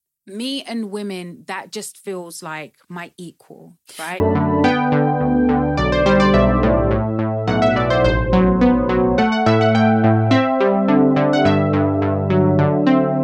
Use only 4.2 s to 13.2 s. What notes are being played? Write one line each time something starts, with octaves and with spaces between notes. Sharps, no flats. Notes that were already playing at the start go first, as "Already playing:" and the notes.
Already playing: F#2 A3 D4 A5 B5
D3
B3 G5
D3
D2
D3
B1 D5
C5
G3 C5
D5
B1 E5
A2
A2
A2
B1 F#5
E5
B1 D5
C5
A1 C5
F#3
B3
F#3
A3 F#5
F#5
A2 E5
F#5
A2 G5
A2
C4 E5
G3
D3
D3
F#5
G2 E5
G2
G2
F#3
D3
C4